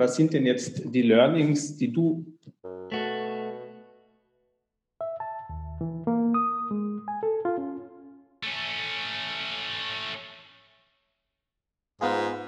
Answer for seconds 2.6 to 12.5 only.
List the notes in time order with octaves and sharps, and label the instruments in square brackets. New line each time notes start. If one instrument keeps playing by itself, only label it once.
[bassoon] F#2
[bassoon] B2 [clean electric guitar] A3 F#4
[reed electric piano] E5
A5
D#2
E3
A#3
D#6
G#3
G#5
A4
F4
C#4
[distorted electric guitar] A3 C#4
[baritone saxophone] G#2 [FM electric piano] B3 F4 G#4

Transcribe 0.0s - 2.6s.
Was sind denn jetzt die Learnings, die du